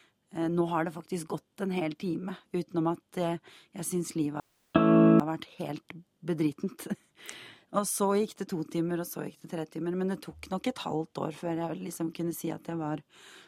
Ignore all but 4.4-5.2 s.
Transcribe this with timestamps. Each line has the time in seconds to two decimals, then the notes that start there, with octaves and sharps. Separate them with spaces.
4.76 E3 A3 C#4 E4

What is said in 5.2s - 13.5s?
har vært helt bedritent. Og så gikk det to timer, og så gikk det tre timer. Men det tok nok et halvt år før jeg liksom kunne si at jeg var